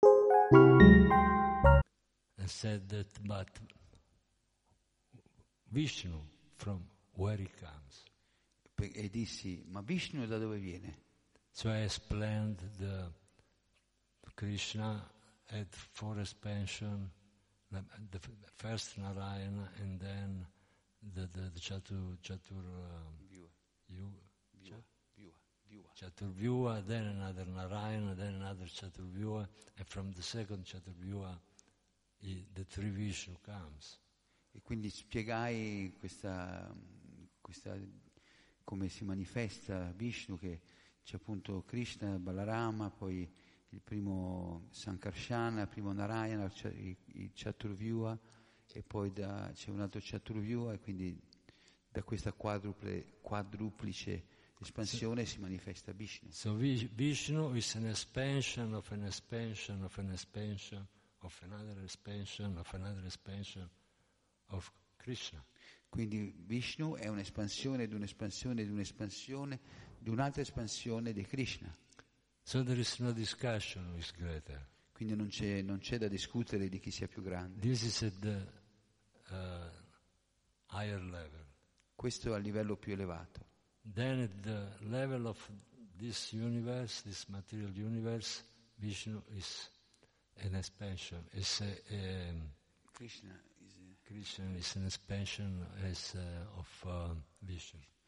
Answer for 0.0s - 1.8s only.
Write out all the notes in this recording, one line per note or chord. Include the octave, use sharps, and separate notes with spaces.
G#4 C5
F#5 G#5
C3 E4 G4 B5 C#6 F6
D2 F#3 G#3 A#6
G5 C6
C#2 C#5 A#5 F6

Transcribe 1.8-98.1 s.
And said that, but Vishnu, from where he comes. E dissi, ma Vishnu da dove viene? So I explained the Krishna had four expansion, the first Narayana and then the, the, the Chatur, Chatur, um, Viua, Yu- viua, viua. Chaturvyuha, then another Narayana, then another Chaturvyuha, and from the second Chaturvyuha, the three Vishnu comes. E quindi spiegai questa, questa- come si manifesta Vishnu, che c'è appunto Krishna, Balarama, poi il primo Sankarsana, il primo Narayana, il Chaturvyuha, e poi da- c'è un altro Chaturvyuha, e quindi da questa quadruple, quadruplice espansione si manifesta Vishnu. So Vi- Vishnu is an expansion of an expansion of an expansion of another expansion of another expansion of Krishna. Quindi Vishnu è un'espansione di un'espansione di un'espansione di un'altra espansione di Krishna. So there is no discussion who is greater. Quindi non c'è, non c'è da discutere di chi sia più grande. This is at the uh, higher level. Questo è a livello più elevato. Then at the level of this universe, this material universe, Vishnu is an expansion. Is a, um, Krishna is- Krishna is an expansion as, uh, of uh, Vishnu.